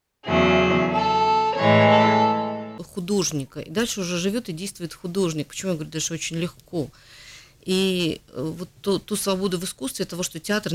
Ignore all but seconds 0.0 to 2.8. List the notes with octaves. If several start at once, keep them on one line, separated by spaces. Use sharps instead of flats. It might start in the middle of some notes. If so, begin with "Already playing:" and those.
E2 C#3 F#3 A3 G#4
A4
A2 E3 G#3 C#5
A4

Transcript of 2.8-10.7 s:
художника. И дальше уже живет и действует художник. Почему я говорю, даже очень легко. И э, вот ту, ту свободу в искусстве, того, что театр